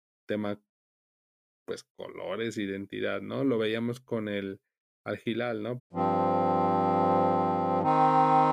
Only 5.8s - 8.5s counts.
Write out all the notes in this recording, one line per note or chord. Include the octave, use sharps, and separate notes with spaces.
G2 F3 C4
D#3 C4 D#4